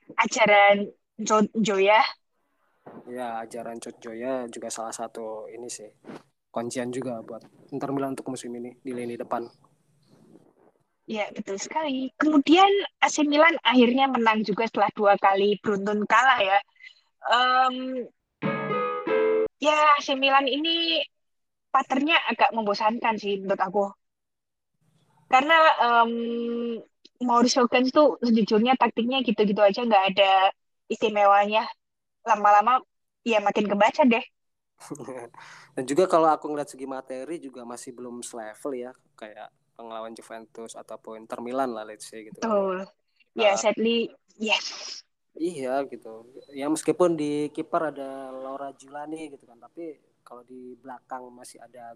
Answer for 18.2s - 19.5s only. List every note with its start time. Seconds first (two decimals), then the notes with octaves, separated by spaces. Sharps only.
18.43 D3 G#3 C#5
18.70 G#4 B4
19.07 E4 A4 C5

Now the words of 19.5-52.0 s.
ya AC Milan ini patternnya agak membosankan sih menurut aku. Karena um, Mauricio Gans tuh sejujurnya taktiknya gitu-gitu aja nggak ada istimewanya. Lama-lama ya makin kebaca deh. Dan juga kalau aku ngeliat segi materi juga masih belum selevel ya kayak pengelawan Juventus ataupun Inter Milan lah let's say gitu. Kan. Betul. Kan. Ya, uh, sadly yes. Iya gitu. Ya meskipun di kiper ada Laura Julani gitu kan, tapi kalau di belakang masih ada